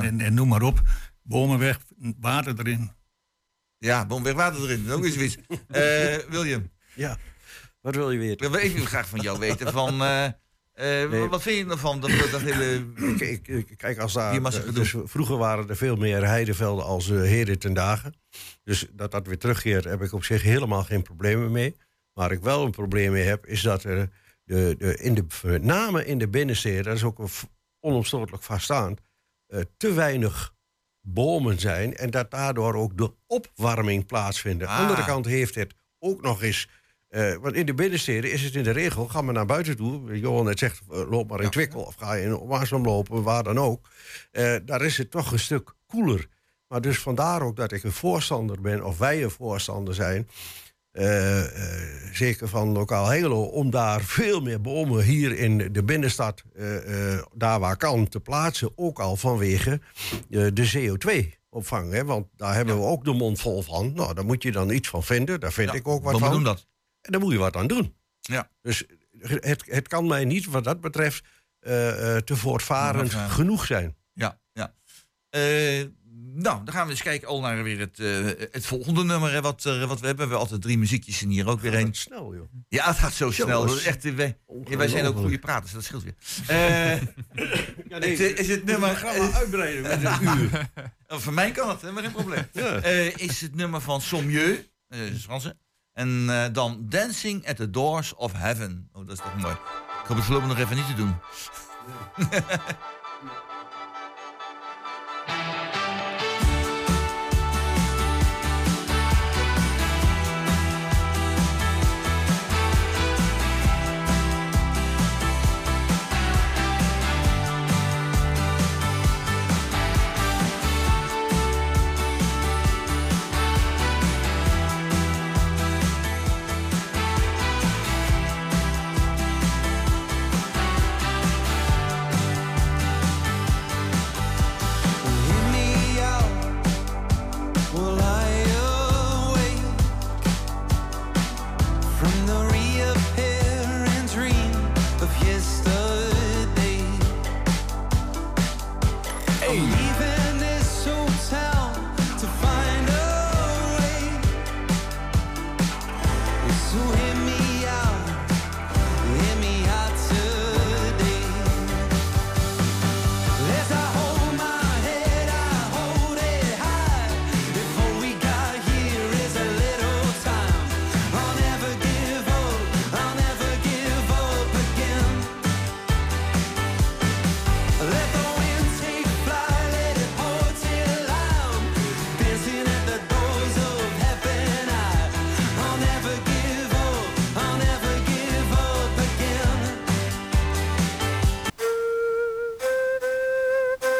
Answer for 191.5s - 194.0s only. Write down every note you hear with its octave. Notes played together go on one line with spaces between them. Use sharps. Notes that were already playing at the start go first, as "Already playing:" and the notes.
A#4
C5
C5
C5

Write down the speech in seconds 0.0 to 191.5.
en, en noem maar op. Bomen weg, water erin. Ja, boom weg water erin. Dat is ook weer zoiets. Eh, William, Ja, wat wil je weten? ik wil graag van jou weten van... eh, eh, Nee. Wat vind je ervan? Dat, dat, hele... Kijk, als daar, dus vroeger waren er veel meer heidevelden als eh heden ten dagen. Dus dat dat weer terugkeert, heb ik op zich helemaal geen problemen mee. Waar ik wel een probleem mee heb, is dat er de, de, in de, met name in de binnensteden, dat is ook een onomstotelijk vaststaand, eh, te weinig bomen zijn. En dat daardoor ook de opwarming plaatsvindt. Aan de Ah. andere kant heeft het ook nog eens. Eh, want in de binnensteden is het in de regel, ga maar naar buiten toe. Johan net zegt, eh, loop maar in Twikkel of ga je in Oasem lopen, waar dan ook. Eh, daar is het toch een stuk koeler. Maar dus vandaar ook dat ik een voorstander ben, of wij een voorstander zijn. zeker van lokaal Hengelo, om daar veel meer bomen hier in de binnenstad, daar waar kan, te plaatsen. Ook al vanwege de CO2-opvang. Hè? Want daar hebben we ook de mond vol van. Nou, daar moet je dan iets van vinden. Daar vind Ja, ik ook wat we van. doen dat. En daar moet je wat aan doen. Ja. Dus het, het kan mij niet, wat dat betreft, eh, eh, te voortvarend genoeg zijn. Ja, ja. Eh, nou, dan gaan we eens kijken al naar weer het, het volgende nummer hè, wat, wat we hebben. We hebben altijd drie muziekjes en hier ook weer een. Wat snel, joh. Ja, het gaat zo snel. Jongens. Dat is echt, eh, wij, zijn ook goede praters, dat scheelt weer. Eh, Ja, het, eh, is het nummer... Ga maar uitbreiden met een uur. Oh, voor mij kan het, hè, maar geen probleem. Ja. Is het nummer van Sommieu, eh dat is Frans, hè? En eh, dan Dancing at the Doors of Heaven. Oh, dat is toch mooi. Ik hoop het voorlopig nog even niet te doen.